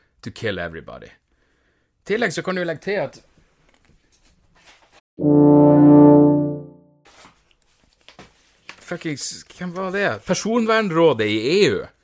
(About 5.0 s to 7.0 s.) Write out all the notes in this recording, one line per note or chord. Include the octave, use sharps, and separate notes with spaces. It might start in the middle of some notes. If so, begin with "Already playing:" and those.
F2 D3 D4